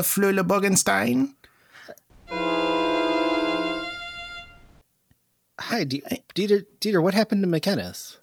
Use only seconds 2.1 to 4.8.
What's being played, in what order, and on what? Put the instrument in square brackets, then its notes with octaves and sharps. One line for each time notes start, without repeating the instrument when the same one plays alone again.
[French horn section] F3 D#4 [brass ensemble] E4 G#4 C5 [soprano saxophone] B4 [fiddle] F5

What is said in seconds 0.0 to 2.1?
Flöle Bogenstein.